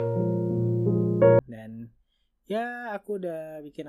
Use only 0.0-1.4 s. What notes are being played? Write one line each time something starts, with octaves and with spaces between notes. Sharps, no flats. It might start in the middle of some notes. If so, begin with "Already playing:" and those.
Already playing: A#2 A#4 C#5
F3 G#3
A#2
F3 G#3
A#2 A#4 C#5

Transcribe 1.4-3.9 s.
Dan ya aku udah bikin